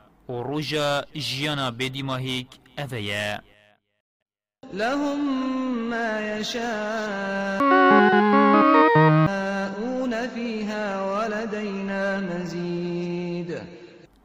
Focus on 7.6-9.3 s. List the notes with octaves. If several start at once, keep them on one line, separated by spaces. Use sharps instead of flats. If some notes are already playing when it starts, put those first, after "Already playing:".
Already playing: C#4
F#4
G#3
G#3
C#4
D#4
A#4
D#3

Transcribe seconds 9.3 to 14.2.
فيها ولدينا مزيد.